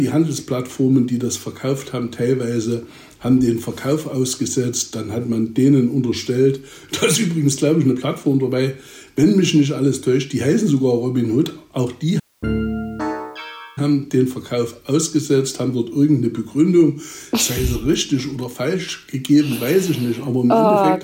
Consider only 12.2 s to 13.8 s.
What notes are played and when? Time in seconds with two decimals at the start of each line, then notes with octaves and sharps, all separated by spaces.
12.43 D2 A2 F5 F6
13.00 D#4 F#4 A4 B4 C#5 D#5
13.36 A#4 C#6 D6 E6 G6 G#6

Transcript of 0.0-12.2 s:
die Handelsplattformen, die das verkauft haben, teilweise haben den Verkauf ausgesetzt. Dann hat man denen unterstellt, da ist übrigens, glaube ich, eine Plattform dabei, wenn mich nicht alles täuscht, die heißen sogar Robinhood. Auch die